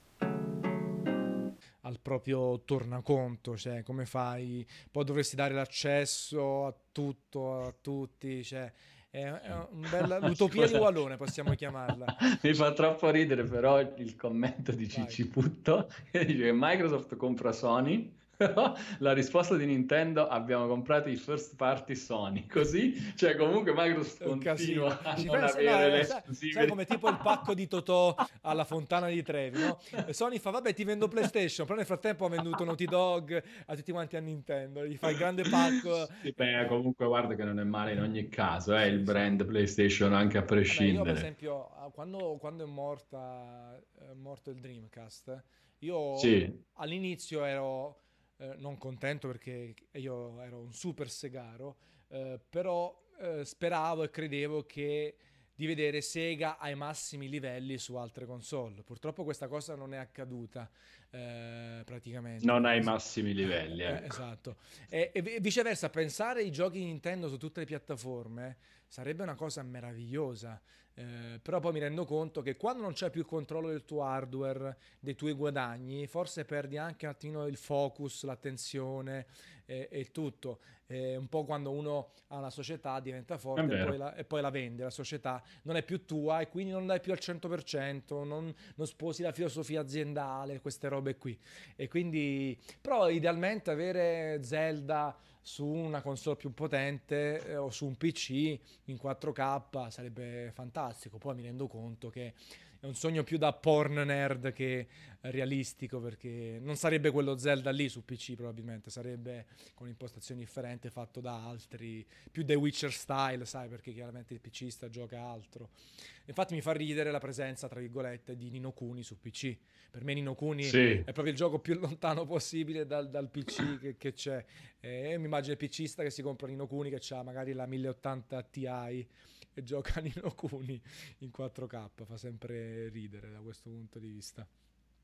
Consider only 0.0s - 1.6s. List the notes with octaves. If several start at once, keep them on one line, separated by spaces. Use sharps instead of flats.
D#2 C#3 F#3 A3
D#2 C#3 F#3 A3
B1 A#2 G3 C4 D#4